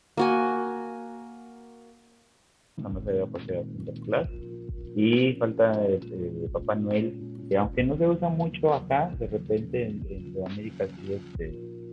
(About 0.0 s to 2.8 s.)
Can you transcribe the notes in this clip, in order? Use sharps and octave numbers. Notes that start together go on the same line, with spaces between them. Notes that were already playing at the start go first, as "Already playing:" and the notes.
A#3 F#4 G#5